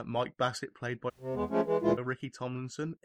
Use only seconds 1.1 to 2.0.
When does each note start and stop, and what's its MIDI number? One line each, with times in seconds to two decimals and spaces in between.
1.19 1.34 48
1.34 1.44 40
1.34 1.44 56
1.34 1.44 59
1.50 1.61 53
1.50 1.61 56
1.50 1.61 57
1.50 1.61 61
1.65 1.77 52
1.65 1.77 56
1.82 1.92 38
1.82 1.92 46
1.82 1.92 52
1.82 1.92 56
1.82 1.92 64
1.82 1.92 65